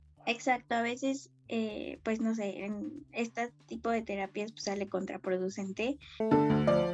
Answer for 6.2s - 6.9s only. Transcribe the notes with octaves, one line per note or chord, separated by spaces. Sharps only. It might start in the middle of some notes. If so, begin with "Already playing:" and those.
Already playing: A3
D3 A4
D2
F3 D5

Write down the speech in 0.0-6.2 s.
Exacto, a veces, eh, pues no sé, en este tipo de terapias pues, sale contraproducente